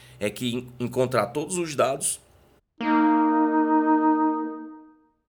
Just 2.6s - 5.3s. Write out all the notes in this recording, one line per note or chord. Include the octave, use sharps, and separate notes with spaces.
A#3 D#4